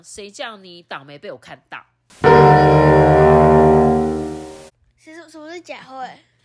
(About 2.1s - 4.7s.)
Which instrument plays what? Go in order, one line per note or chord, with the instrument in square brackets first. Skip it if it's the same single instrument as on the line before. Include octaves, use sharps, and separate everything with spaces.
[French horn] D#2 [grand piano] D3 G3 A#4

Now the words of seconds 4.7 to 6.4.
是什什么是贾慧？